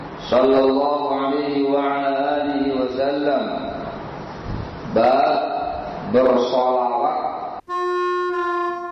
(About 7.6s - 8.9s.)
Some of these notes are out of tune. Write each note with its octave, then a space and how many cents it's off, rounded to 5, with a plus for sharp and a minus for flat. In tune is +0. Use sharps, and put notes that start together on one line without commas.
F4 +45
F4 +0